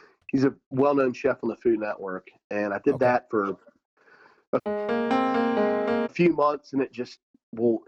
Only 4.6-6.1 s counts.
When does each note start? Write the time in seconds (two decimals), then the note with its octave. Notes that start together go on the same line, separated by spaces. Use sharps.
4.66 G#3
4.89 A#3
5.11 C4
5.34 A#3
5.57 G#3
5.88 A#3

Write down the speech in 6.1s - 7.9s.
few months, and it just, well,